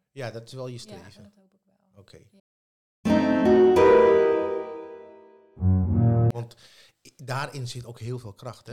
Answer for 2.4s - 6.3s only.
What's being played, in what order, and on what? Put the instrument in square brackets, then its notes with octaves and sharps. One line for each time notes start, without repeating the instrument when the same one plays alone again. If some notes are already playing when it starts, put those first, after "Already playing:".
[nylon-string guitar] A3 C4 D4 D#4
F#4
E4 G4 A#4 B4 D#5
[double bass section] F#2
D#2 A#2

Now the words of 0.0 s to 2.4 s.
Ja, dat is wel je Ja, streven. dat hoop ik wel. Oké, Ja.